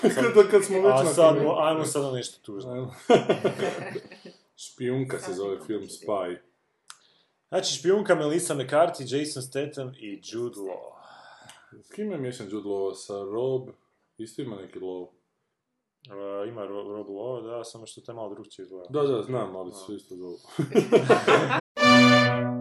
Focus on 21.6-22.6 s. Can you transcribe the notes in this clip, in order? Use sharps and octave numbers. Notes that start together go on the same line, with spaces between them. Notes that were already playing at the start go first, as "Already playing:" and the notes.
B2 B3 D5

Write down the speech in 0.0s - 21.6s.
Kad, kad smo već A na sad, ajmo sad na nešto tužno. Špijunka se zove film Spy. Znači, špijunka Melissa McCarthy, Jason Statham i Jude Law. S kim je miješan Jude Law? Sa Rob? Isto ima neki Law. Uh, ima Ro- Rob Law, da, samo što to je malo drugčije izgleda. Da, da, znam, ali su isto zovu.